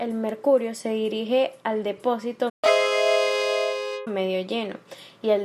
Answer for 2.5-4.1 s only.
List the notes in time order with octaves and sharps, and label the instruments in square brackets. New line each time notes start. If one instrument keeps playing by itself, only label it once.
[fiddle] G#4 C5 [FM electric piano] D#5 E5 C7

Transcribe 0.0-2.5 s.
el mercurio se dirige al depósito